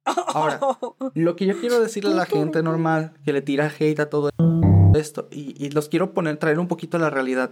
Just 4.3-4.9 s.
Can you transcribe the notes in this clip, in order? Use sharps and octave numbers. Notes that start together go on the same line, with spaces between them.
E3
G2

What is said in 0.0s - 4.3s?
Ahora, lo que yo quiero decirle a la gente normal que le tira hate a todo